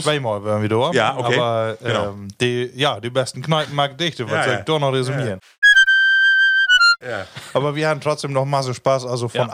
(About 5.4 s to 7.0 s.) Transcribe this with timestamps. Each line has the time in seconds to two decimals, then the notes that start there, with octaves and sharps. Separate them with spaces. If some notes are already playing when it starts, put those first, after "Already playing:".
5.63 G#6
5.75 G6
5.87 G6
6.68 F#6
6.79 F6